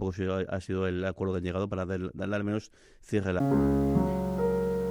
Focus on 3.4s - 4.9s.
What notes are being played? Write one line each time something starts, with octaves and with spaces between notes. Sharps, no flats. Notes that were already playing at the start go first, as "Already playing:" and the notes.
Already playing: C#3
C#2
F#3
A#4